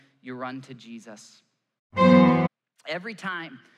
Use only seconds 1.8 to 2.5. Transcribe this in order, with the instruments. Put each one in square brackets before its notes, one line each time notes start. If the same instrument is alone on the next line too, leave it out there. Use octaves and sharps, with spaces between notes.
[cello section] F#2 E3 B3 C5